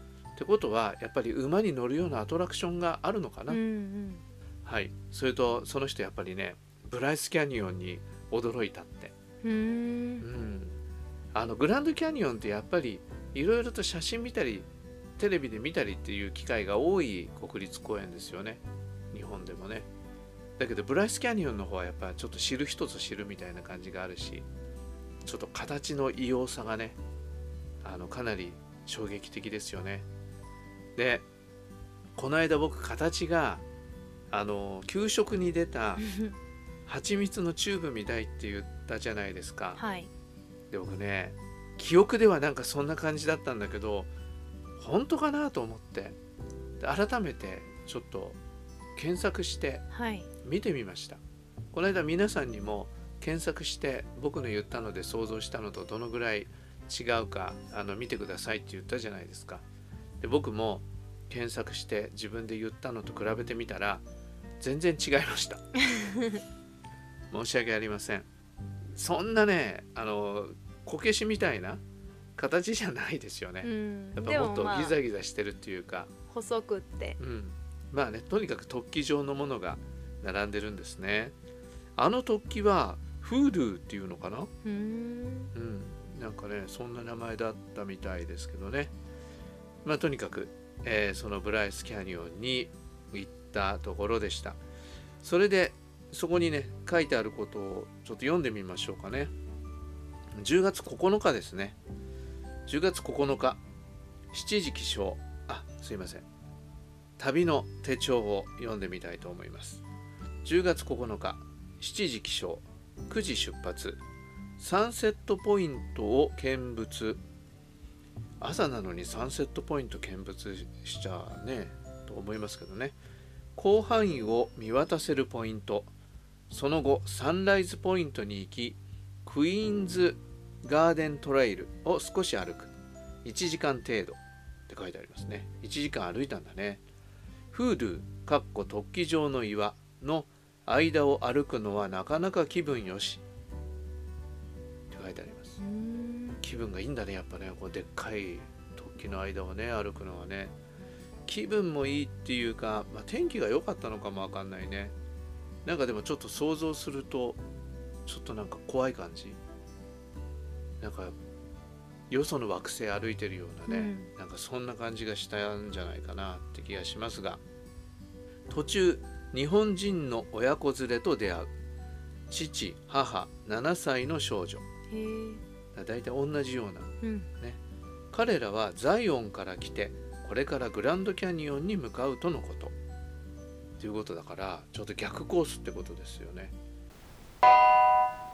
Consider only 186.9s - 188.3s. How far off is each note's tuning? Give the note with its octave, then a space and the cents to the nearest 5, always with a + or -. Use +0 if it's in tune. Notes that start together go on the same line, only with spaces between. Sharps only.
D#5 +0 F#5 +15 B5 +0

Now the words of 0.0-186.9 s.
ってことはやっぱり馬に乗るようなアトラクションがあるのかな、うんうんはい。それとその人やっぱりねブライスキャニオンに驚いたって。うん。あのグランドキャニオンってやっぱりいろいろと写真見たりテレビで見たりっていう機会が多い国立公園ですよね。日本でもね。だけどブライスキャニオンの方はやっぱちょっと知る人ぞ知るみたいな感じがあるしちょっと形の異様さがねあのかなり衝撃的ですよね。でこの間僕形があの給食に出た蜂蜜のチューブみたいって言ったじゃないですか、はい。で僕ね記憶ではなんかそんな感じだったんだけど本当かなと思ってで改めてちょっと検索してはい。見てみました。この間皆さんにも検索して僕の言ったので想像したのとどのぐらい違うかあの見てくださいって言ったじゃないですか。で僕も検索して自分で言ったのと比べてみたら全然違いました。申し訳ありません。そんなねあのこけしみたいな形じゃないですよね、うん。やっぱもっとギザギザしてるっていうか、細くって。うん、まあねとにかく突起状のものが並んでるんですね。あの突起はフードゥっていうのかな？うん。なんかねそんな名前だったみたいですけどね。まあとにかく、えーそのブライスキャニオンに行ったところでした。それでそこにね書いてあることをちょっと読んでみましょうかね。10月9日ですね。10月9日。7時起床。あすいません。旅の手帳を読んでみたいと思います。10月9日。7時起床。9時出発。サンセットポイントを見物。朝なのにサンセットポイント見物しちゃねと思いますけどね。広範囲を見渡せるポイント。その後サンライズポイントに行きクイーンズガーデントレイルを少し歩く。1時間程度。って書いてありますね。1時間歩いたんだね。フードゥかっこ突起状の岩の間を歩くのはなかなか気分よし。って書いてあります。気分がいいんだねやっぱね。こうでっかい突起の間をね歩くのはね。気分もいいっていうか、まあ、天気が良かったのかもわかんないね。なんかでもちょっと想像するとちょっとなんか怖い感じ。なんかよその惑星歩いてるようなね、なんかそんな感じがしたんじゃないかなって気がしますが。途中日本人の親子連れと出会う。父母7歳の少女 へえだいたい同じようなうん。彼らはザイオンから来てこれからグランドキャニオンに向かうとのこと。ということだからちょっと逆コースってことですよね。